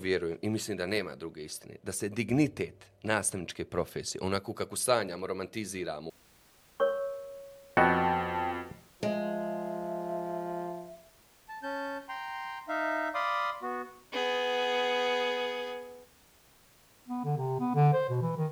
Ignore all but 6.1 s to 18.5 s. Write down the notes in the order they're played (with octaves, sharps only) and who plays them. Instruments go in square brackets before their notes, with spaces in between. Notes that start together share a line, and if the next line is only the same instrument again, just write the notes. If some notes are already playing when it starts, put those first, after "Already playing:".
[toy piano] A#4 C#5 C#6
[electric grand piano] F2 [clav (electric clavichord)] B3 F#4 A4 [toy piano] D5 D#5 [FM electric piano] G5 A5
[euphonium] F3 [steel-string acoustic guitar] G#3 [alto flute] E5
[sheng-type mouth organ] A5
C#4 A5 G6
G5 A#5 C6
D#4 E5 F5
D5 F5 B5 C6 D6 D#6
B3 F#4
[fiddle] B3 G#4
[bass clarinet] B3
D3
C3
B3
D3
C5
B2
E3
D#3